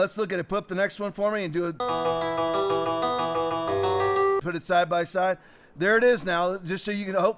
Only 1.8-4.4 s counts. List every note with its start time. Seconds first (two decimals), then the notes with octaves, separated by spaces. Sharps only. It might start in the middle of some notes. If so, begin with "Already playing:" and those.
Already playing: B3
1.89 E3
2.05 E3
2.22 E4
2.38 E3
2.54 G3
2.70 E3
2.86 E3
3.02 B3
3.19 E3
3.35 E3
3.51 E3
3.68 G2
3.83 F#3
4.00 G4
4.16 G4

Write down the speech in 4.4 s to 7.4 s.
Put it side by side. There it is. Now, just so you can hope.